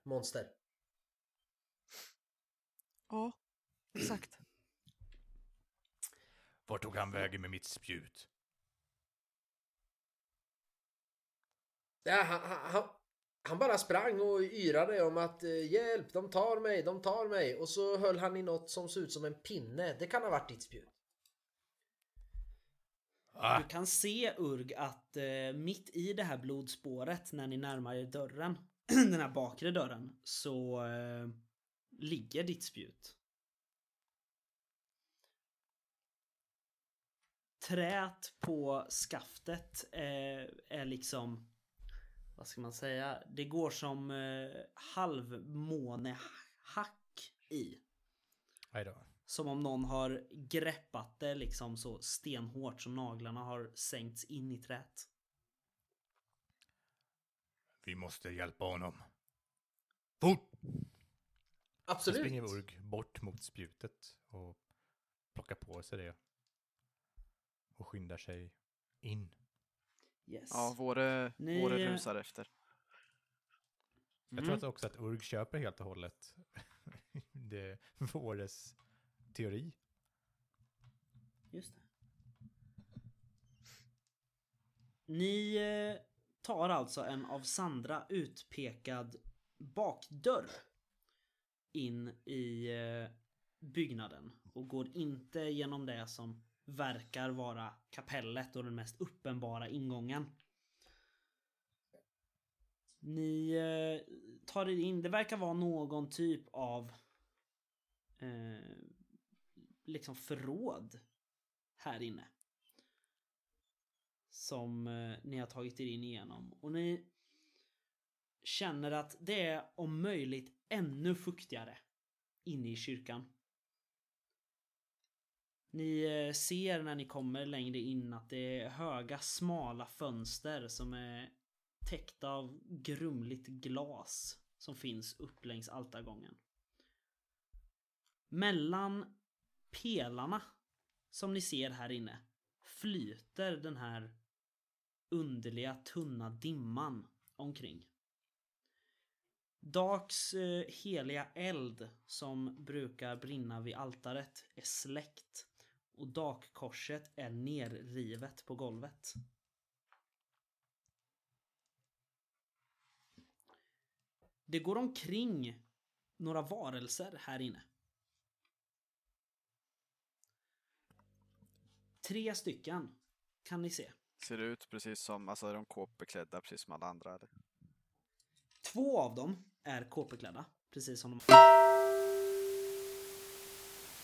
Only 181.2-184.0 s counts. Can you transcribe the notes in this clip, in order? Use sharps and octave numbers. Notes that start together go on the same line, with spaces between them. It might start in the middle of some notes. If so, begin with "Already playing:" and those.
G4 E5 A#5